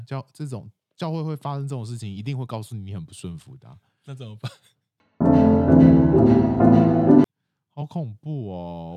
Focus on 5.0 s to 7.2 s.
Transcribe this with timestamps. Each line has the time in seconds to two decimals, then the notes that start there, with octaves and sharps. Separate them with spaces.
5.20 F1 F2 D3 A3
5.68 D2 C3 E3
6.13 B1 A2 G3
6.60 A1 A2 E3 B3 F4
7.06 D3 G3 B3 D4